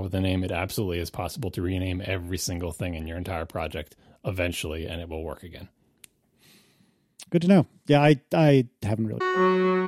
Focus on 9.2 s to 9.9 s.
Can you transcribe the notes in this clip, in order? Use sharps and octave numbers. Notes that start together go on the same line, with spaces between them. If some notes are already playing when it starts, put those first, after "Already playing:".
Already playing: F#4
F#3